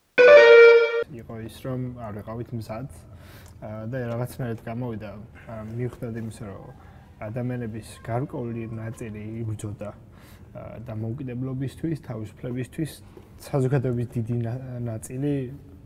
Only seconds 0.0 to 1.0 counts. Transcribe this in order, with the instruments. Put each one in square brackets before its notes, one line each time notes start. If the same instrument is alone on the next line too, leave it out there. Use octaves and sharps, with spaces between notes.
[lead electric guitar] B4
D5
A#4